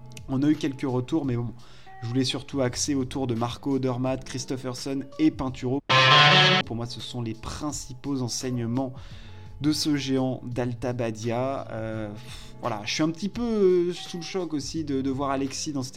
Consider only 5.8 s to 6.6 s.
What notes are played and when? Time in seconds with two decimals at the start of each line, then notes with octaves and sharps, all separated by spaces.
5.91 C3
6.11 D3
6.31 F#3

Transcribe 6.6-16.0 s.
Pour moi, ce sont les principaux enseignements de ce géant d'Alta Badia. Euh, voilà, je suis un petit peu sous le choc aussi de, voir Alexis dans cet